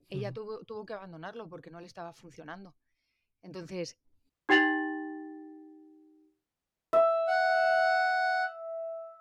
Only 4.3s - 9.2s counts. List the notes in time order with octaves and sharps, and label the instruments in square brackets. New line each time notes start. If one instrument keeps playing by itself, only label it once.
[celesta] D#4 G4 G5 A6 F7 F#7
[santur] E5
[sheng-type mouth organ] F#5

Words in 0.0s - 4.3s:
Ella tuvo, tuvo que abandonarlo porque no le estaba funcionando. Entonces,